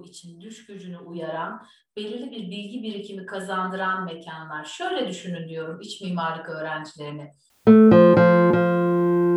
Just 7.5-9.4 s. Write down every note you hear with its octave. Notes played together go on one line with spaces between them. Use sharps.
A3
F3
F3
F3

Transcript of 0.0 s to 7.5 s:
için düş gücünü uyaran, belirli bir bilgi birikimi kazandıran mekanlar. Şöyle düşünün diyorum iç mimarlık öğrencilerine.